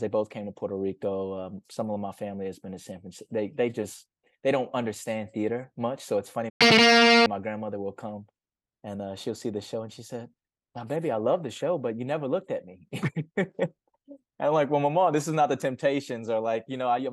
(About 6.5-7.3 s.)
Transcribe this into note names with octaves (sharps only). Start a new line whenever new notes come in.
A#3
A3
A#3